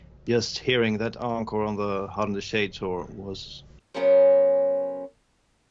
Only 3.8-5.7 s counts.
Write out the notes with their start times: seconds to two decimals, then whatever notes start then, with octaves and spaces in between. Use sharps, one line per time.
3.94 C#3 F#3 B3 C#4 A#4 C5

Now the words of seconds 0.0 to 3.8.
just hearing that encore on the Hot in the Shade tour was